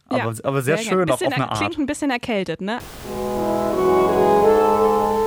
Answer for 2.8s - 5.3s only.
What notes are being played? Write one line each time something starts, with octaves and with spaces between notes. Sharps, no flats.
B2 G#3
E4
F#2 E3 G#3 F#4
G#4
G#2 G#3 A4
A4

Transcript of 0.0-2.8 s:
Ja, Aber, aber sehr, gern. schön, auch Bisschen auf eine er- Klingt Art. ein bisschen erkältet, ne?